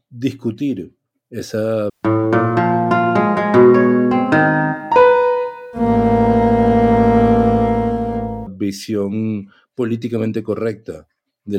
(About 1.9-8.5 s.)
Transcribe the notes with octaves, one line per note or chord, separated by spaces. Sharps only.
A2
A#2
F3
F4
G#3
G#3
B2
C#5
C4
D#3
B4 A#5
A1 A#3